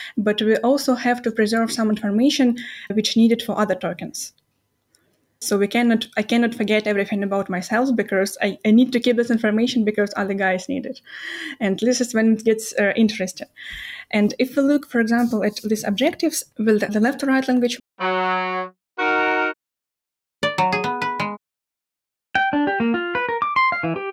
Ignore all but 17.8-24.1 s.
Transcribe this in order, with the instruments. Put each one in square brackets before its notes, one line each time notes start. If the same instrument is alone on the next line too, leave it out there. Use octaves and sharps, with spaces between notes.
[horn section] F#3
D#4 F#4 A#4
[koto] D5
F#3
G#4
B3
B4
G#3
[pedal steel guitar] G5
D4
G4
A#3
F4
B4
A#4
D6
C6
F5
E3
G4